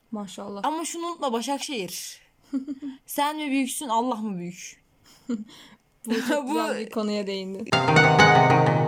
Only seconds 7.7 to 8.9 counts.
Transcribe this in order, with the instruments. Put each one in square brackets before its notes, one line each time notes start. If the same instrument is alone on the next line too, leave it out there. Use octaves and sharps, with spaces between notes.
[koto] C3 F5
D#3
F#5
C3
G#3 F#5
C3
D#3
A#2